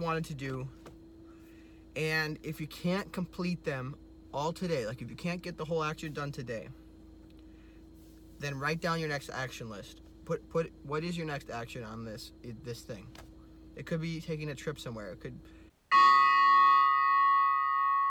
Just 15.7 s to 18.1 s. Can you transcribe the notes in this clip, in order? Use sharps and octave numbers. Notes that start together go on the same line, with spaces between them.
C#6 D#6 A#6 B6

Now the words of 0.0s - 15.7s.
wanted to do. And if you can't complete them all today, like if you can't get the whole action done today, then write down your next action list. Put put what is your next action on this this thing? It could be taking a trip somewhere. It could